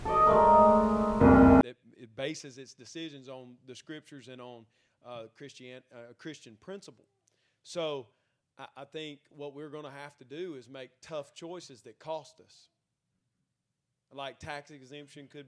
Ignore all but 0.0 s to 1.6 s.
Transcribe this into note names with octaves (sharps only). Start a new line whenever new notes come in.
A4 D5 D#5
G#3 A3 A#4
F#1 C2 F2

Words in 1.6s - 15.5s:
that it bases its decisions on the scriptures and on uh, Christian, uh, Christian principle. So I, I think what we're going to have to do is make tough choices that cost us. Like tax exemption could